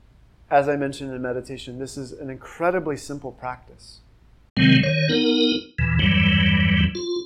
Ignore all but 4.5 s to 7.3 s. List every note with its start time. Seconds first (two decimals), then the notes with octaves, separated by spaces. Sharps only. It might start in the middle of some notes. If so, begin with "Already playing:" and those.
4.57 C3 D#3 F#3 G#3 C4
4.83 D#3 C#5
5.09 B3 D#4 A#4
5.79 E2 A#2 E3
5.99 E2 G2 E3 F#3 G3
6.95 F4